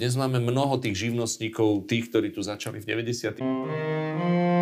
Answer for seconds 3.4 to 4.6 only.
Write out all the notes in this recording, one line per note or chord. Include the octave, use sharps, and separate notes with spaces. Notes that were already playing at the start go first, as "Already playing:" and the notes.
Already playing: C3
D#3
F3